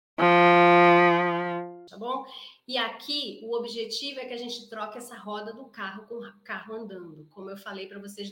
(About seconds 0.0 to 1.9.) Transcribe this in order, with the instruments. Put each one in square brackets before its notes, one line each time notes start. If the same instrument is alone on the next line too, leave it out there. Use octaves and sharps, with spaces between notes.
[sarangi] F3